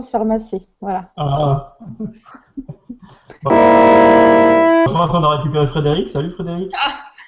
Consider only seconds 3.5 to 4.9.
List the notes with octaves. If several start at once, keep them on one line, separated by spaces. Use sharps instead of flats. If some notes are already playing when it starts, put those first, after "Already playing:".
Already playing: G#2 G3 A#3 E4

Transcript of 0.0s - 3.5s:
se faire masser, voilà. Ah. bon,